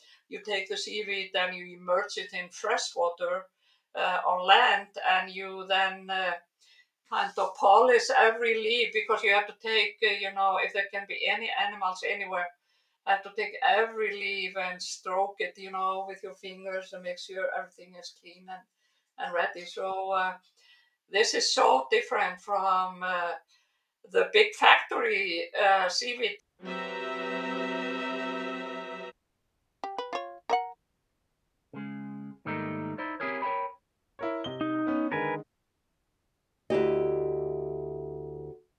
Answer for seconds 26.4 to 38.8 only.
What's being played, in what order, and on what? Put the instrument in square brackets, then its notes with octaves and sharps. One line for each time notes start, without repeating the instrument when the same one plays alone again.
[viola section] F#3 C4 G4 B4 E5 A#5
[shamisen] G4
B4
F4 C#5
A#4 E5 F#5
[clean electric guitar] C#3 G#3
G#2 D#3 G3 A3 A#3 D#4
D#4 E4 C5 D5
C4 E4 G4 G#4 A#4 C#5
A#4 C#5 F5 G5 B5
[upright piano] E4 A#4 C#5
C3 D#5 G7
[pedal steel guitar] D#4
[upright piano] B3 C#4
[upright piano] D3 D#3 G#3 [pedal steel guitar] A#4 B4 G#5
[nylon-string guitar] D2 E4 G4 D#5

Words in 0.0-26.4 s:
you take the seaweed and you immerse it in fresh water uh, on land, and you then uh, kind of polish every leaf because you have to take, uh, you know, if there can be any animals anywhere, have to take every leaf and stroke it, you know, with your fingers and make sure everything is clean and, and ready. So uh, this is so different from uh, the big factory uh, seaweed.